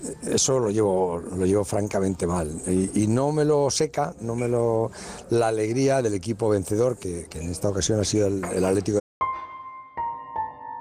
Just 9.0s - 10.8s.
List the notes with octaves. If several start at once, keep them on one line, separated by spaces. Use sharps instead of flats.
C6
A#5
A5